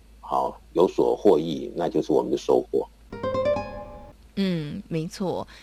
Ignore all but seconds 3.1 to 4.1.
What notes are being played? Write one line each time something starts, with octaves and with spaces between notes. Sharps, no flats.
A#4
C5
C5
D5
G#5